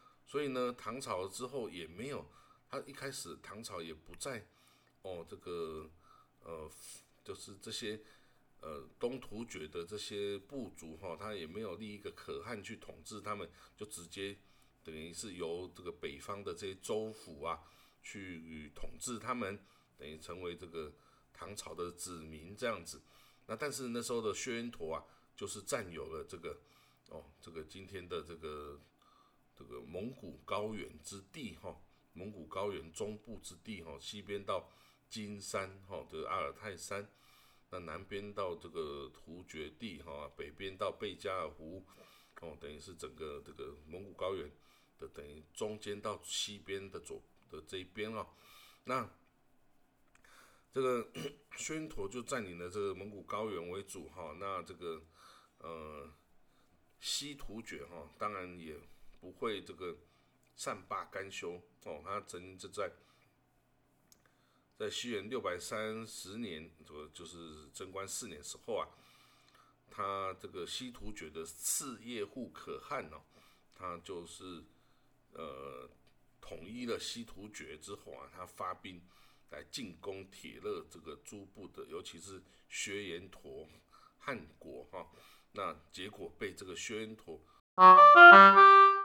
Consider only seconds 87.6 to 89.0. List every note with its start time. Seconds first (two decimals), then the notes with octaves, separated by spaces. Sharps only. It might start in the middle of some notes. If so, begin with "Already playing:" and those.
87.80 F#3
87.97 D5
88.16 F4
88.32 G3
88.55 G4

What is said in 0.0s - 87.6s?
所以呢，唐朝之后也没有，他一开始唐朝也不在哦，这个呃，就是这些。呃，东突厥的这些部族哈，他也没有立一个可汗去统治他们，就直接等于是由这个北方的这些州府啊去统治他们，等于成为这个唐朝的子民这样子。那但是那时候的薛延陀啊，就是占有了这个哦，这个今天的这个这个蒙古高原之地哈，蒙古高原中部之地哈，西边到金山哈的阿尔泰山。那南边到这个突厥地哈，北边到贝加尔湖，哦，等于是整个这个蒙古高原等于中间到西边的左的这一边哦。那这个宣陀就占领了这个蒙古高原为主哈。那这个呃西突厥哈，当然也不会这个善罢甘休哦，他曾经就在。在西元六百三十年，这个就是贞观四年时候啊，他这个西突厥的次叶护可汗哦，他就是呃统一了西突厥之后啊，他发兵来进攻铁勒这个诸部的，尤其是薛延陀汗国哈，那结果被这个薛延陀